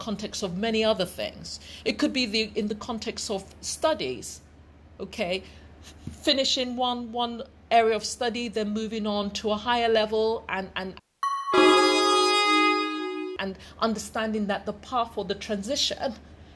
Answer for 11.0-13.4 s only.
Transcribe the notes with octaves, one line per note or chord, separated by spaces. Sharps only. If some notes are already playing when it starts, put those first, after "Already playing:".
C#6
D#4 F#4 G#4 D#6